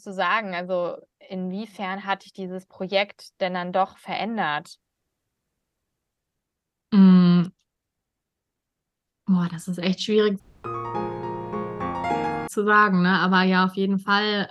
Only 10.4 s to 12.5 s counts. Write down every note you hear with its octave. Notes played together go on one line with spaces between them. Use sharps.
A#2 D#6
C#6
A#5
F3 G#3 G#5
A#2 A#5
F3 G#3 C#6
F2 C#6
A#5
F5
D#3 A#3 G#5
G#5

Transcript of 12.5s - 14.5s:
zu sagen, ne? Aber ja, auf jeden Fall.